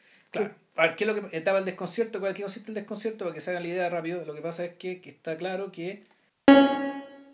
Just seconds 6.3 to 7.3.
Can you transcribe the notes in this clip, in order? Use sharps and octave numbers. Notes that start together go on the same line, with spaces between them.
C#4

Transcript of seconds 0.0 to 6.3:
Claro. A ver, ¿qué es lo que estaba el desconcierto? ¿Cuál qué consiste el desconcierto? Para que se hagan la idea rápido, lo que pasa es que, que está claro que